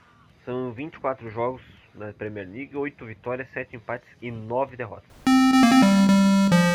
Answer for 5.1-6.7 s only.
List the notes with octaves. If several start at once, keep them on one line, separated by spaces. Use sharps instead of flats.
C4
C4
A#3
C4
G3
G3
F3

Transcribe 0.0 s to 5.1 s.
São 24 jogos na Premier League, 8 vitórias, 7 empates e 9 derrotas.